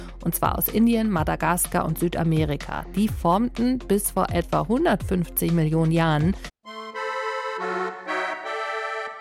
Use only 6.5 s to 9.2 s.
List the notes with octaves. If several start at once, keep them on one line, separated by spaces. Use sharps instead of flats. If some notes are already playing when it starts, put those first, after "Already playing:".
A3 C6
A4 C5 B5
F#3 F4 F#4 A4
D#4 F#4 C#5 E5 G5
A4 D5 E5 G5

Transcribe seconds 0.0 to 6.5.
Und zwar aus Indien, Madagaskar und Südamerika. Die formten bis vor etwa 150 Millionen Jahren